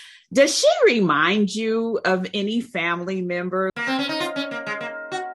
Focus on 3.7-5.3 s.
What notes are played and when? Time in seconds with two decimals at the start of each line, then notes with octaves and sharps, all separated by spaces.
3.76 A#3
3.87 C4
3.99 C#4
4.09 D#4
4.20 F4
4.36 C#4
4.51 A#3
4.66 G#3
4.81 A#3
5.12 F#4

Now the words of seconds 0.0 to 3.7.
Does she remind you of any family member?